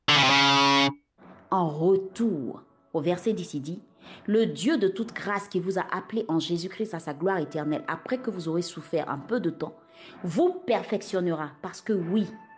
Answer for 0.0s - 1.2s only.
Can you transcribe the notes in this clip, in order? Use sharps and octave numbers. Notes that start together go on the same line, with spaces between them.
D3
C#3
C3
C#3